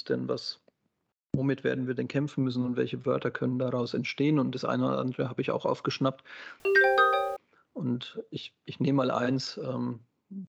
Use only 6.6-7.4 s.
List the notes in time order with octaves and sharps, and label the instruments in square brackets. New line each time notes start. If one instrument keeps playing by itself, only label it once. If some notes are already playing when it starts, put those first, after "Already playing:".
[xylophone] G4
G6 A#6
C5 G5
A#4 D#6 G6
C#5 G5